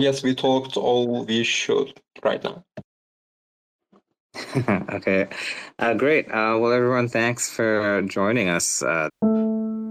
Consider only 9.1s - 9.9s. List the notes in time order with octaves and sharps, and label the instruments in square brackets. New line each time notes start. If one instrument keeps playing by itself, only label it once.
[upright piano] A3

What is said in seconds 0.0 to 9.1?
guess we talked all we should right now. okay, uh, great. Uh, well, everyone, thanks for joining us uh,